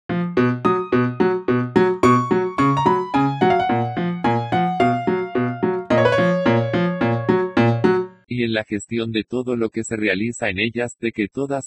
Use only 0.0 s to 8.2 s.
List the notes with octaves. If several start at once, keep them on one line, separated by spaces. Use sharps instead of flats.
F3
B2
F#3 D#6
B2
F#3
B2
F#3
B2 C#6
F#3
C#3 C#6
A#5
F#3 B5
C#3 G#5
F#3 F#5
F5
F#5
A#2
F3
A#2 G#5
F3 F#5
B2 F5
F#3
B2
F#3
A#2 D#5
C#5
B4
C#5
F3
A#2
F3
A#2
F#3
A#2
F#3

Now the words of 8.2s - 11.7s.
y en la gestión de todo lo que se realiza en ellas, de que todas